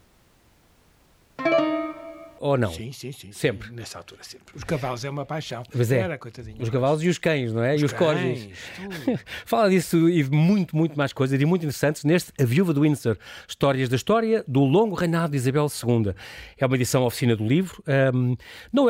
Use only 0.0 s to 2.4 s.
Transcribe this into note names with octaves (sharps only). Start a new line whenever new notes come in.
C4
E4
D5
D#4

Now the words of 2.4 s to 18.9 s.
ou não? Sim, sim, sim. Sempre? Nessa altura sempre. Os cavalos é uma paixão. Pois é. Era, coitadinho. Os cavalos e os cães, não é? Os e os corgis. Tudo. Fala disso e muito, muito mais coisas e muito interessantes neste A Viúva do Windsor. Histórias da história do longo reinado de Isabel II. É uma edição oficina do livro. Um, não